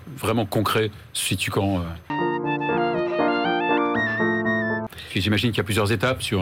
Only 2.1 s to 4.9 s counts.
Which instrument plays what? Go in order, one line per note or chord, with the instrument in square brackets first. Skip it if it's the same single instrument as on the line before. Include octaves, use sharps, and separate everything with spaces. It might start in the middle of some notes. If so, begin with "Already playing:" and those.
Already playing: [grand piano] D3 [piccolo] A#5
[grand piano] F3 A#3
[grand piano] D3 [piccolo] A5
[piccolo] A5
[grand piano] F3 A#3
[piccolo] F5
[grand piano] F3 [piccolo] D#5
[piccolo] D#5
[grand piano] A#3 D4 F4
[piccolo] F5
[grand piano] F3 [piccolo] G5
[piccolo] A5
[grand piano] A#3 D4 F4
[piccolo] D6
[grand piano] A2 [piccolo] A#6
[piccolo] A6
[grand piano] F3 A3 [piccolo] A#6
[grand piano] A2 [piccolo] A#6
[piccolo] A6
[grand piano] A3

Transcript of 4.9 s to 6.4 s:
J'imagine qu'il y a plusieurs étapes sur.